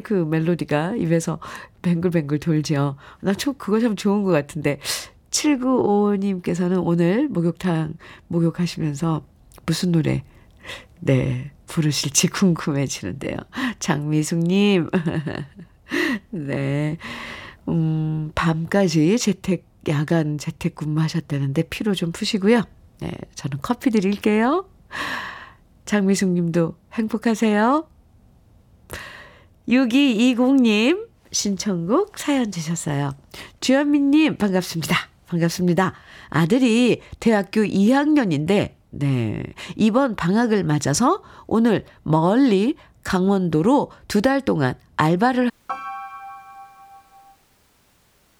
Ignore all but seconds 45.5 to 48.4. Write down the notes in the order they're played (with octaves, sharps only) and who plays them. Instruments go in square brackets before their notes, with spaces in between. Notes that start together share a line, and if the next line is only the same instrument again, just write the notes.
[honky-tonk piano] G5 C#6 E6